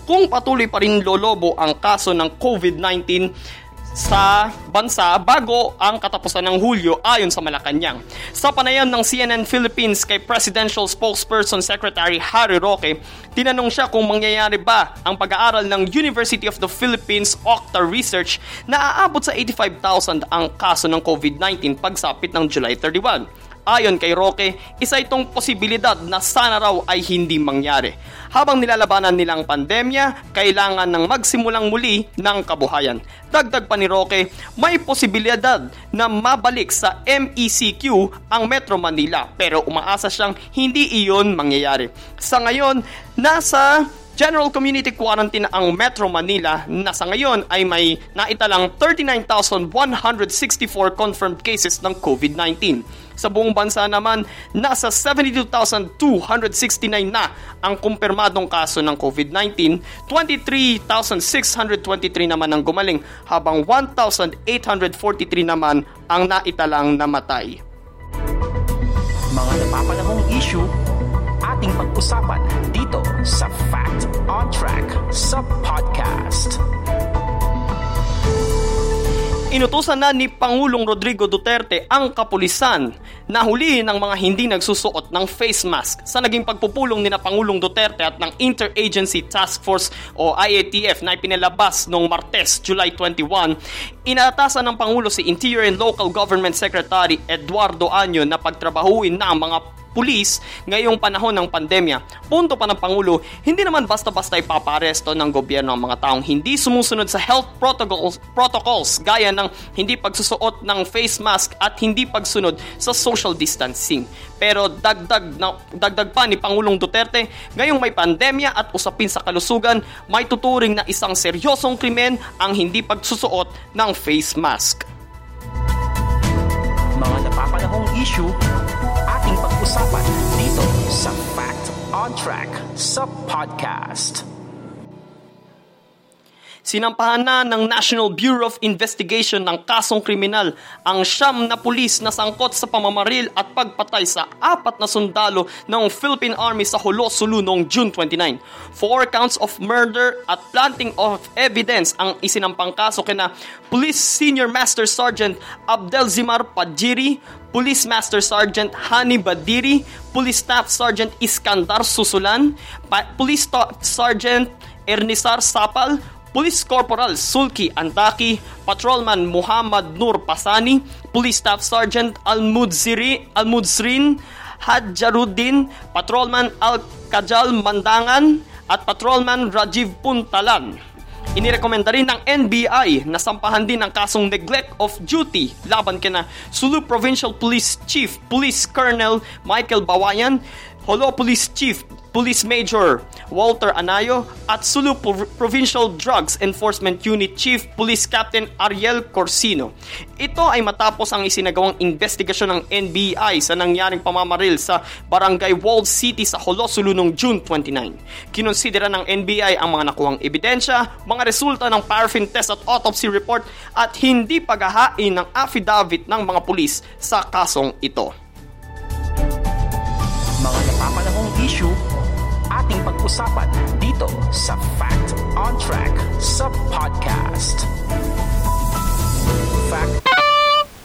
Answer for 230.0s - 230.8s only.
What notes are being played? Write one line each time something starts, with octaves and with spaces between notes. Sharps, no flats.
C5
F#5
D5